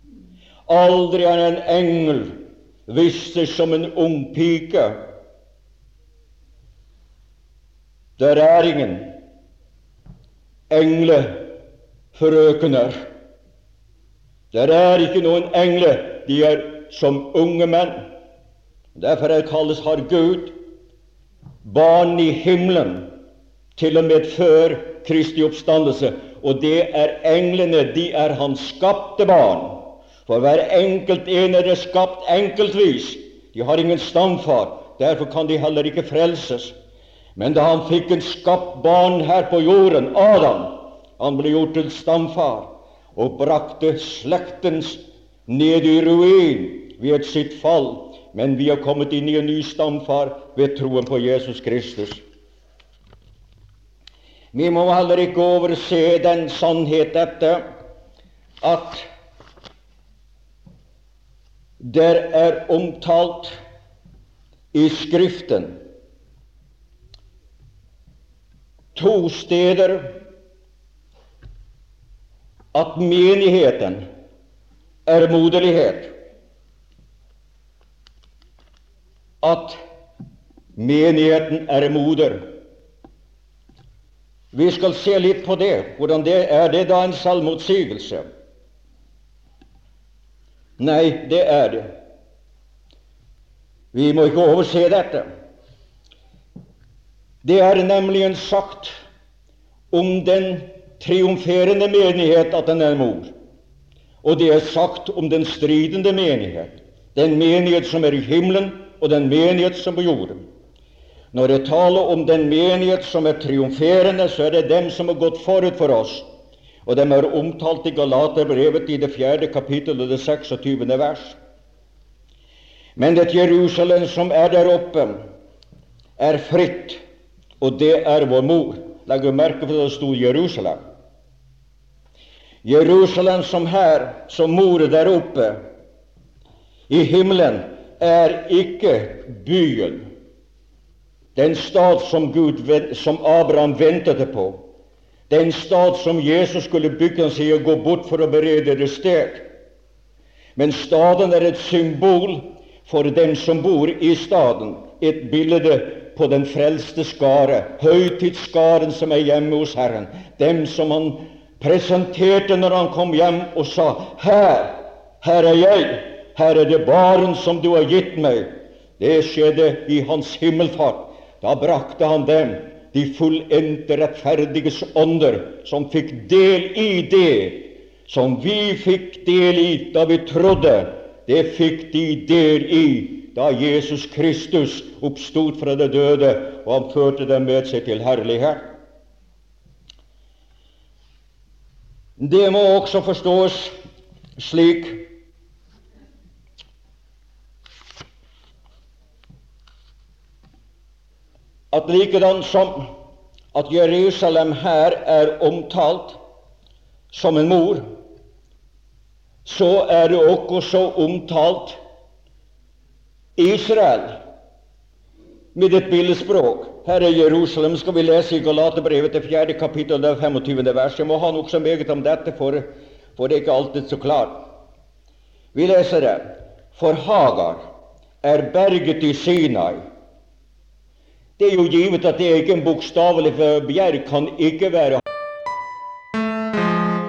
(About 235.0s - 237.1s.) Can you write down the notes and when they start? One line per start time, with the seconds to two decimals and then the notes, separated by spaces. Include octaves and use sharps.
235.06 D5
235.46 B5
236.14 A3
236.53 F3 G#3